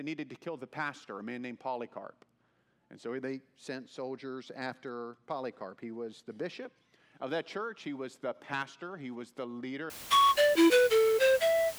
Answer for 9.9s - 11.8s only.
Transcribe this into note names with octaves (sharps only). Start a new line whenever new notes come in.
C#6
D5
E4
B4
A4
C5
E5